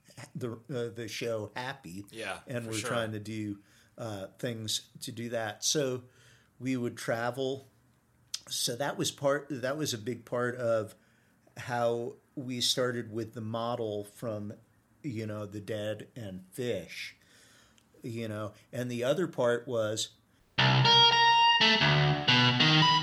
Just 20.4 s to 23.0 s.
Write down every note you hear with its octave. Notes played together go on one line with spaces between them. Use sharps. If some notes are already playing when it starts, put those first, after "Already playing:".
C2
A#4
A#5
A3
D2
B2
D#3
B5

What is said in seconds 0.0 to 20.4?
the uh, the show happy. Yeah, and we're sure. trying to do uh, things to do that. So we would travel. So that was part. That was a big part of how we started with the model from, you know, the dead and Phish. You know, and the other part was,